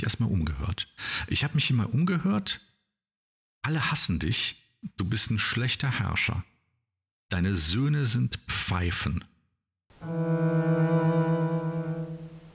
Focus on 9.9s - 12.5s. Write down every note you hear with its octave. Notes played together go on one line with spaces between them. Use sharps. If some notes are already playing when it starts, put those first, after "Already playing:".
D#3 E3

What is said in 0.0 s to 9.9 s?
erstmal umgehört. Ich habe mich mal umgehört, alle hassen dich, du bist ein schlechter Herrscher. Deine Söhne sind Pfeifen.